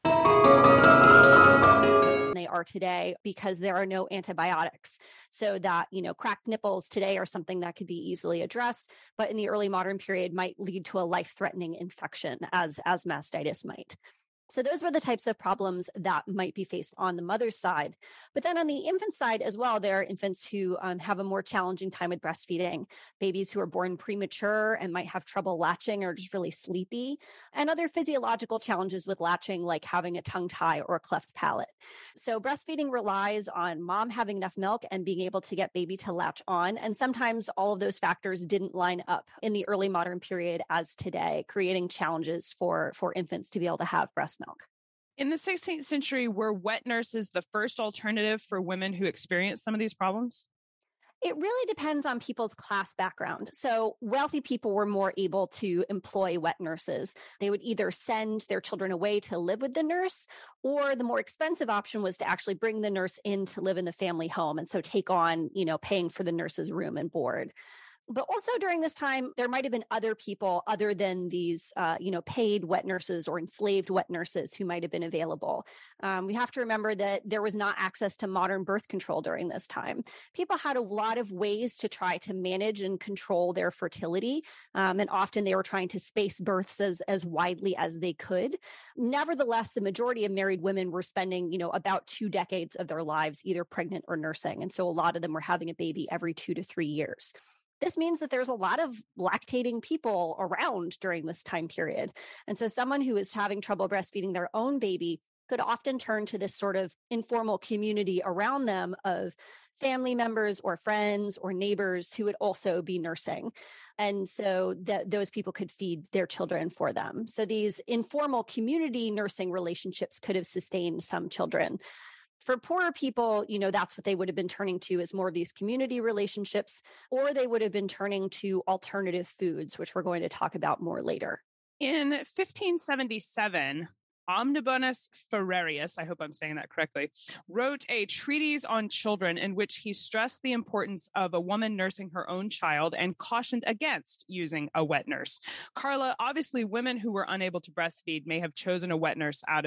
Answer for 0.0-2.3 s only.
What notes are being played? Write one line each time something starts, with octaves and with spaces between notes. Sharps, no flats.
E4 A#5
G#4 C#6
C#4 D6
D6
C#4 D#6
F6
E4 E6
G#4 E6
F6
C#4
E6
D#6
C#4
E4 D6
G#4
C#5